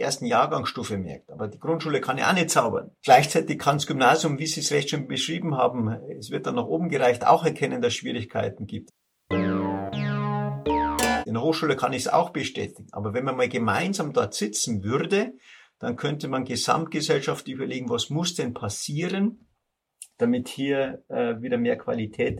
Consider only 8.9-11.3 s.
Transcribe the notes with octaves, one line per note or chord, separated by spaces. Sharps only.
G2 F#3 G#3 D4 F#4 A#4 D5
C#3 G#3
D2 D4 A4 A#5
A#3 B3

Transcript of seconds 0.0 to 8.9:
ersten Jahrgangsstufe merkt. Aber die Grundschule kann ja auch nicht zaubern. Gleichzeitig kann das Gymnasium, wie Sie es recht schon beschrieben haben, es wird dann nach oben gereicht, auch erkennen, dass es Schwierigkeiten gibt.